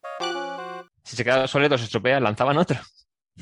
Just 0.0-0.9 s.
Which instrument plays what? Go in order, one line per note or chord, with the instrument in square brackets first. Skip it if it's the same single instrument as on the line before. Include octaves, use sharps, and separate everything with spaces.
[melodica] C#5 D#5 F5
[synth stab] F3 D6 F#6 [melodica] F#4 G4
[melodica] C#4
F#4 C5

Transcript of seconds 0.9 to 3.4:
si se quedaba obsoleto o se estropea, lanzaban otro.